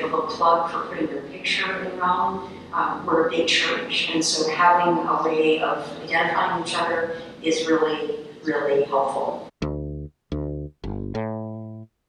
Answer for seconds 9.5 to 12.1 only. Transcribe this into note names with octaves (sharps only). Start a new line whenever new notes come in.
D2
D2
G1
A2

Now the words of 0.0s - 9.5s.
give a little plug for putting your picture in Realm. um, we're a big church, and so having a way of identifying each other is really, really helpful,